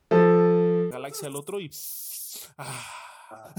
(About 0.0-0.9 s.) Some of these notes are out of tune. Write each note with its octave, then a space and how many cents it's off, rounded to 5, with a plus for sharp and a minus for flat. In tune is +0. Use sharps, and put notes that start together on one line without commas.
F3 +0 A4 +0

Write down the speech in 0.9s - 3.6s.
galaxia al otro y. Ah. ah